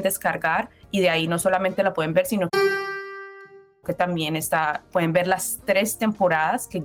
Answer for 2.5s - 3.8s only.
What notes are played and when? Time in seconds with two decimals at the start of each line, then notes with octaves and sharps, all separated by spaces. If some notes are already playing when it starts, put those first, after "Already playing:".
2.53 G4